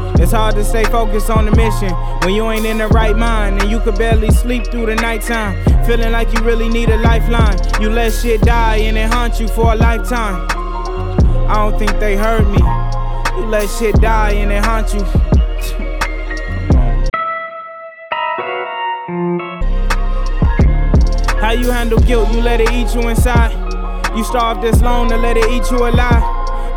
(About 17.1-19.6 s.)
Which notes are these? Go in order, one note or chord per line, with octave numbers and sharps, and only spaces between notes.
E5
D#5 E5 A#5 B5
F#4 B4 C#5 E5 F5
A#5
F3
C#5 E5